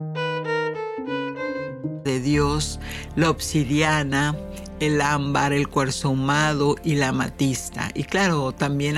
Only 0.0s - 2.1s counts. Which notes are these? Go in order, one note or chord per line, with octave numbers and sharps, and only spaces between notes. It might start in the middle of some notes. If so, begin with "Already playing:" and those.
Already playing: D#3 D#4
B4
A#4
A4
C4
C#3 C#4 B4
D4 C5
C#4
D3 D4
C3 C4
D#3 D#4